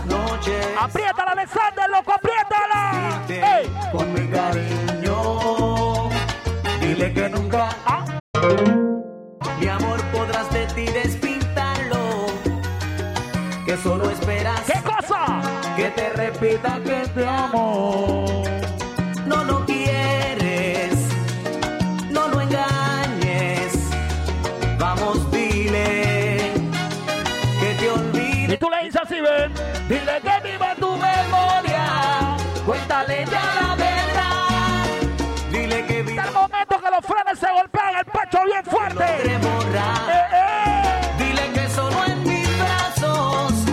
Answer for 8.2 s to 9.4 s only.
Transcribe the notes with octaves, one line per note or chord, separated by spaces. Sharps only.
D#3
F3
G3
G#3
A#3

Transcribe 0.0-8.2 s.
Apriétala, Alexander, loco, apriétala. te- ¡Ey! Con mi cariño. Dile que nunca, Ah.